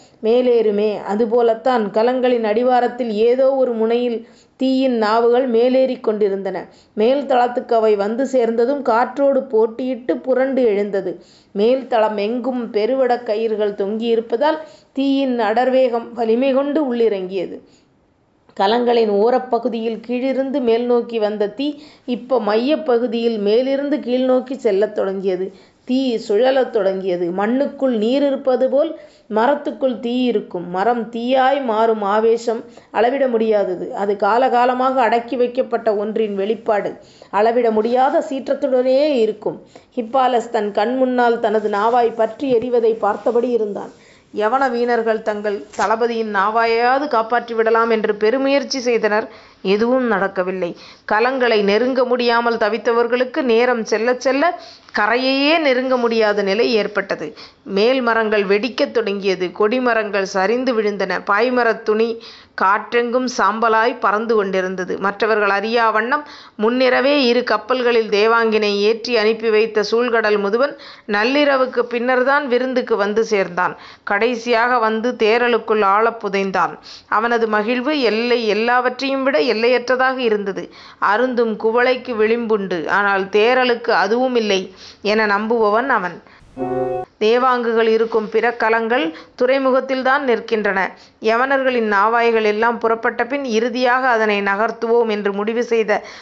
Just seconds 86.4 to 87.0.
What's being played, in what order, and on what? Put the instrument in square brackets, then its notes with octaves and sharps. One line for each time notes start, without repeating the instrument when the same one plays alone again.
[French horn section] C3 [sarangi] F#4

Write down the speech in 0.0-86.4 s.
மேலேறுமே அதுபோலத்தான் கலங்களின் அடிவாரத்தில் ஏதோ ஒரு முனையில் தீயின் நாவுகள் மேலேறிக் கொண்டிருந்தன. மேல் தளத்துக்கு அவை வந்து சேர்ந்ததும் காற்றோடு போட்டியிட்டுப் புரண்டு எழுந்தது. மேல் தளம் எங்கும் கயிர்கள் கயிறுகள் தொங்கியிருப்பதால் தீயின் அடர்வேகம் வலிமை கொண்டு உள்ளிறங்கியது. கலங்களின் ஓரப் பகுதியில் கீழிருந்து மேல்நோக்கி வந்த தீ இப்போ மையப்பகுதியில் மேலிருந்து கீழ்நோக்கிச் செல்லத் தொடங்கியது. தீ சுழலத் தொடங்கியது. மண்ணுக்குள் நீர் இருப்பது போல் மரத்துக்குள் தீ இருக்கும். மரம் தீயாய் மாறும் ஆவேசம் அளவிட முடியாதது. அது காலகாலமாக அடக்கி வைக்கப்பட்ட ஒன்றின் வெளிப்பாடு. அளவிட முடியாத சீற்றத்துடனே இருக்கும். ஹிப்பாலஸ் தன் கண் முன்னால் தனது நாவாய் பற்றி எரிவதைப் பார்த்தபடி இருந்தான். யவன வீணர்கள் தங்கள் தளபதியின் காப்பாற்றி விடலாம் என்று பெருமுயற்சி செய்தனர். எதுவும் நடக்கவில்லை. கலங்களை நெருங்க முடியாமல் தவித்தவர்களுக்கு நேரம் செல்லச் செல்ல கரையையே நெருங்க முடியாத நிலை ஏற்பட்டது. மேல் மரங்கள் வெடிக்கத் தொடங்கியது. கொடிமரங்கள் சரிந்து விழுந்தன. பாய்மரத் துணி காற்றெங்கும் சாம்பலாய்ப் பறந்து கொண்டிருந்தது. மற்றவர்கள் அறியா வண்ணம் முன்னிரவே இரு கப்பல்களில் தேவாங்கினை ஏற்றி அனுப்பி வைத்த சூழ்கடல் முதுவன் நள்ளிரவுக்குப் பின்னர்தான் விருந்துக்கு வந்து சேர்ந்தான். கடைசியாக வந்து தேறலுக்குள் ஆழப் புதைந்தான். அவனது மகிழ்வு எல்லை எல்லாவற்றையும் விட எல்லையற்றதாக இருந்தது. அருந்தும் குவளைக்கு விளிம்புண்டு. ஆனால் தேறலுக்கு அதுவுமில்லை என நம்புபவன் அவன்.